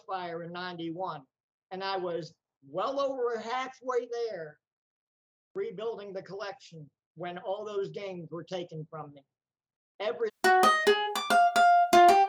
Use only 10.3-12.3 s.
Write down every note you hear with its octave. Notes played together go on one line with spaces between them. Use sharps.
F#4
D#5
G#4
D6
F5
F5
F4
G4